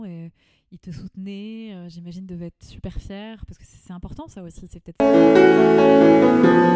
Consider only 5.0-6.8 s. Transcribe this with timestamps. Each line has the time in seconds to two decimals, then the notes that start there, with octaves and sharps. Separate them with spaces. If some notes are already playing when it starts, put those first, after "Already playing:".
Already playing: A3 C#4
5.14 E3
5.35 F#4
5.57 A3
5.78 C#4
6.01 E3
6.22 B3
6.43 F3